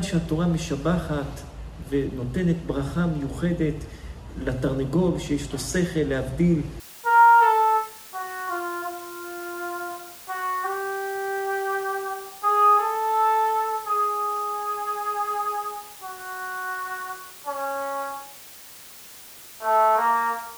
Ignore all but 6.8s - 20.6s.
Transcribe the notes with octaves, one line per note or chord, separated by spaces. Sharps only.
A#4
A4
F#4
F4
F4
F#4
G4
G#4
A4
G#4
F#4
C#4
A3
A#3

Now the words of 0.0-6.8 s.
שהתורה משבחת ונותנת ברכה מיוחדת לתרנגול שיש לו שכל להבדיל